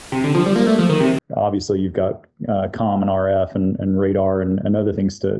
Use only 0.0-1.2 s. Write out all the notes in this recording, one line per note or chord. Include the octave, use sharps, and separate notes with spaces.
C3
D3
F3
G3
A#3
A3
F3
D#3
C3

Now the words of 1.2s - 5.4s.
obviously you've got uh, com and RF and, and radar and, and other things to,